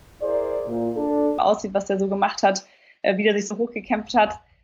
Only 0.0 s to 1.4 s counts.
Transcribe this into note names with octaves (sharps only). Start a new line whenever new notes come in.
E4 G#4 A#4 C5 D5
A#2
D4 A4